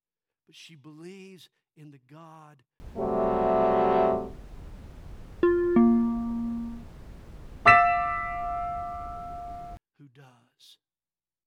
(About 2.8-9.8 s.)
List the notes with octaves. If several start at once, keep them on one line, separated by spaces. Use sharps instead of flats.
C3 F#3 G3 A3 F#4
F4
A#3
F5 D6 E6 A6 B6 E7